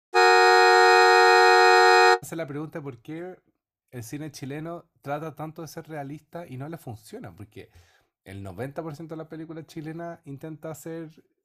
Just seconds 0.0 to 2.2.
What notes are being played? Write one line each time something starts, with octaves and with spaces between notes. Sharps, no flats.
F#4 A#4 G#5 D#6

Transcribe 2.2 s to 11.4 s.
a hacer la pregunta por qué el cine chileno trata tanto de ser realista y no le funciona, porque el 90% de la película chilena intenta hacer